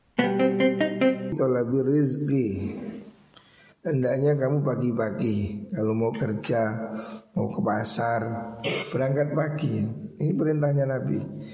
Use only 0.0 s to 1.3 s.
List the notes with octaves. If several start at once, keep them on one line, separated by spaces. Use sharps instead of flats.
B2 B3
G3
C4
C4
D#4
C4